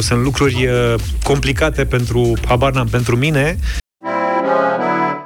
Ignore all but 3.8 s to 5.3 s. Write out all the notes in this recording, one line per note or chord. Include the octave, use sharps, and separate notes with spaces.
A#2 G3 C4 E4
C3 F3 G#3 C#4
D3 F#3 B3 E4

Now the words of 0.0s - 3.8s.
Sunt lucruri uh, complicate pentru, habar n-am, pentru mine